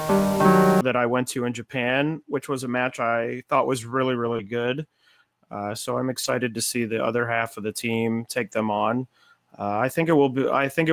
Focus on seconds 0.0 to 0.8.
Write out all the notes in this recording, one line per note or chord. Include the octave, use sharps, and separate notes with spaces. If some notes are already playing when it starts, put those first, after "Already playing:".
Already playing: D#3
G2
D#3 F#3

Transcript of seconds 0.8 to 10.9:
that I went to in Japan, which was a match I thought was really, really good. Uh, so I'm excited to see the other half of the team take them on. Uh, I think it will be. I think it